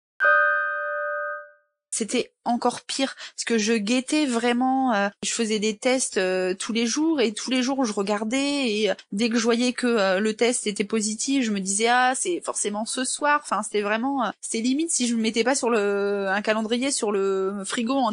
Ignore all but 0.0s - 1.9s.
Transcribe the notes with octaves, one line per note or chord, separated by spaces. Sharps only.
D5 D#6 F#6 G6